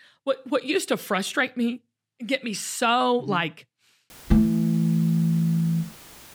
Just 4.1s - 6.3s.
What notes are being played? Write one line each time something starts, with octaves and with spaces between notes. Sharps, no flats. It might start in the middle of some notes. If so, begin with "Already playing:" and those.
E3 A3